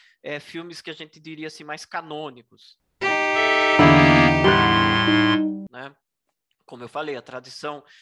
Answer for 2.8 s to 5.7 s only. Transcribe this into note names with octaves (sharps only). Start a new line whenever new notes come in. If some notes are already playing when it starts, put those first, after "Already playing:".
D#4 G4
A4 E5
E2 D3 A#3 B3 E4 E5
A2 G3 F#5 C6
D#4